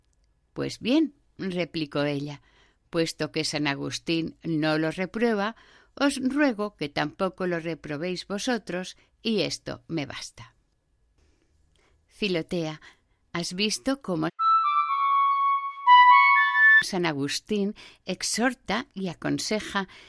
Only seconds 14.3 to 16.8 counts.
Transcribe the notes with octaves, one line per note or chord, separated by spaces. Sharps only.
E6
D6
C#6
B5
C#6
A6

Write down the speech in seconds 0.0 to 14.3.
Pues bien, replicó ella, puesto que San Agustín no lo reprueba, os ruego que tampoco lo reprobéis vosotros, y esto me basta. Filotea, has visto cómo